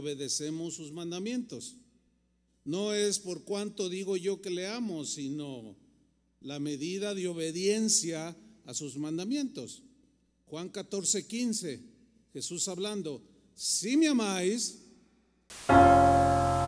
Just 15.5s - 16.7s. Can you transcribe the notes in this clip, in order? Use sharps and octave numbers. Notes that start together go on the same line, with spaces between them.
F1 C#4 F4